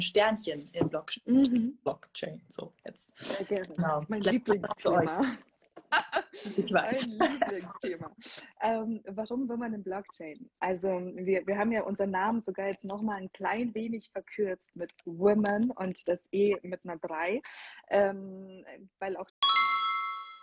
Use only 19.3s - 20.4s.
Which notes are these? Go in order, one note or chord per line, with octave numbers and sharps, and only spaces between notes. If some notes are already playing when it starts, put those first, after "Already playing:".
C#6
E6
C7